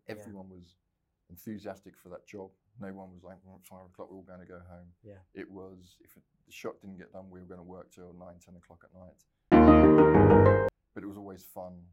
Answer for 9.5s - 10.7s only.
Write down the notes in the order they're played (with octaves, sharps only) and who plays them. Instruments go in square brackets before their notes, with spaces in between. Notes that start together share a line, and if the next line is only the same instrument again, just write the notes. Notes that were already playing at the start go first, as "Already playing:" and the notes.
[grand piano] D#2 [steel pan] F4
[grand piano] D#3 [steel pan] D#5
[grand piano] D#2 [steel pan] G4
[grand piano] D#3 [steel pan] A#4
[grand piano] G1 [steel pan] G#4
[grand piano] G1 [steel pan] A#4
[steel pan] C5